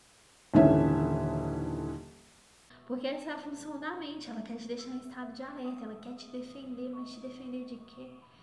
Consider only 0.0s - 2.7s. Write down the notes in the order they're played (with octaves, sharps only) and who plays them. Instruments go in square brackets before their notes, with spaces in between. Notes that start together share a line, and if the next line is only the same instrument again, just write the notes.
[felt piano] D#1 G#2 D3 E3 C#4 E5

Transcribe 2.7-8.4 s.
Porque essa é a função da mente, ela quer te deixar em estado de alerta, ela quer te defender, mas te defender de quê?